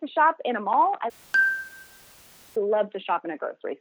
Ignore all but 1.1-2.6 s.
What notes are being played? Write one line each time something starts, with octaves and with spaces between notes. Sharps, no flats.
G6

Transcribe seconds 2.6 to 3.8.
love to shop in a grocery